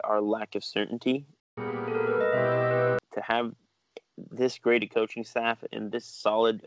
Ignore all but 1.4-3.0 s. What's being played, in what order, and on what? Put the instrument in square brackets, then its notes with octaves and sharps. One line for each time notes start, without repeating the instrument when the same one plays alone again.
[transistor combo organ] A#2 G3 B3 [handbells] G#4
[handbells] A4
A#4
B4
D#5
[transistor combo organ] B2 G3 C4 E4 G4 [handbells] E5
[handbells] D#5
B4